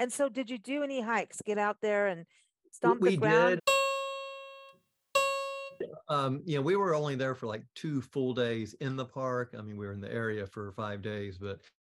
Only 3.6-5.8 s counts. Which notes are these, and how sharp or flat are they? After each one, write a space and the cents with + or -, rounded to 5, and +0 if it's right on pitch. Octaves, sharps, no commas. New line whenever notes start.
C#5 -30
C#5 -20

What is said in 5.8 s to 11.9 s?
did. Um, you know, we were only there for like two full days in the park. I mean, we were in the area for five days, but